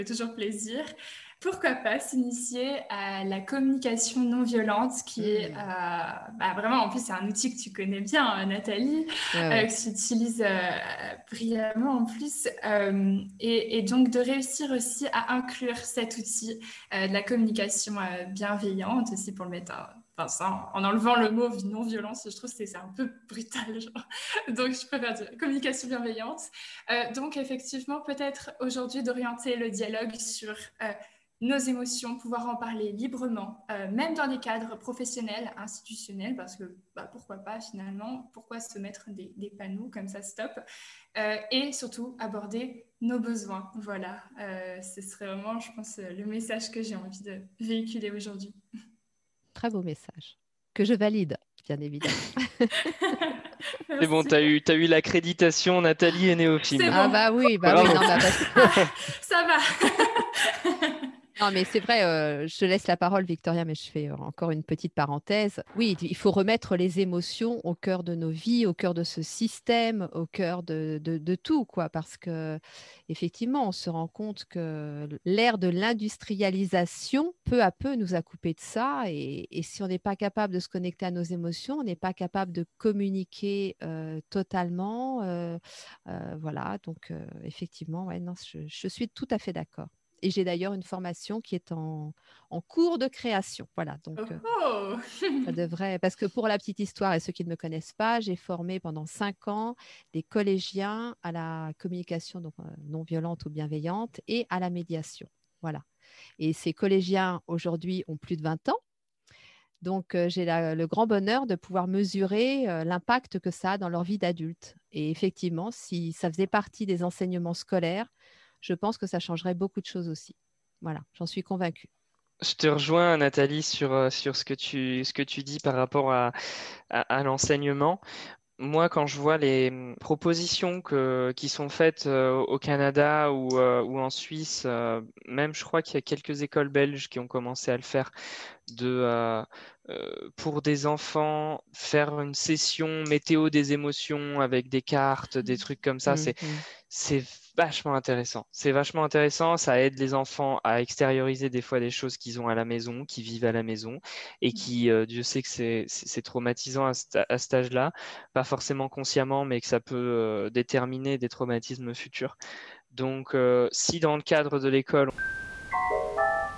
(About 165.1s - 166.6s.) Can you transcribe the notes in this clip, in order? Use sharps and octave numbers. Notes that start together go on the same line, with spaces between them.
G6
F#5 A#5 C6 C#6 B6 C7
G#4 A#4 C#5 D#5
E5 G5 G#5 D6 E6 A6